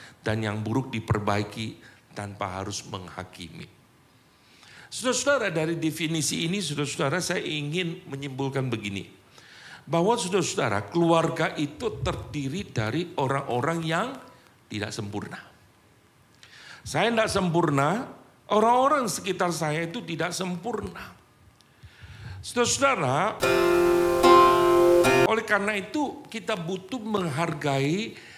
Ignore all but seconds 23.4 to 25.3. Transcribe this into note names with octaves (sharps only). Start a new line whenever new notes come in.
C3 F3 C4 F4
C3 F3 C4 F4
C3 F3 C4 F4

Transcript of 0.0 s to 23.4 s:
dan yang buruk diperbaiki tanpa harus menghakimi. Saudara-saudara dari definisi ini, saudara-saudara saya ingin menyimpulkan begini bahwa saudara-saudara keluarga itu terdiri dari orang-orang yang tidak sempurna. Saya tidak sempurna, orang-orang sekitar saya itu tidak sempurna. Saudara-saudara,